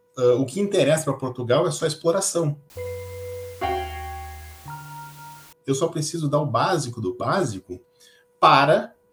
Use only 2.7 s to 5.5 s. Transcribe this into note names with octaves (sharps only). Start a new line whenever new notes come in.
F#2 B4 C7
D#2 F#4 F5 G5 G#6 C7
D3 A#5 F6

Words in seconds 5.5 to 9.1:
Eu só preciso dar o básico do básico para